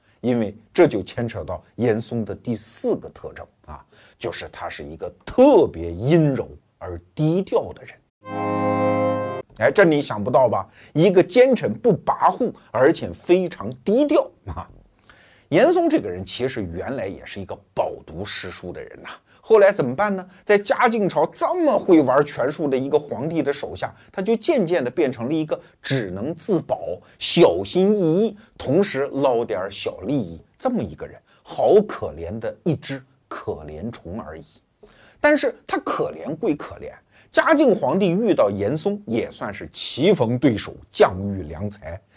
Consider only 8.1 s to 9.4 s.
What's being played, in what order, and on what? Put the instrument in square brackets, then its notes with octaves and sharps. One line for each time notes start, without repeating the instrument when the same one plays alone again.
[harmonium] G#2 F3 C4 C5
C3 F3 G#3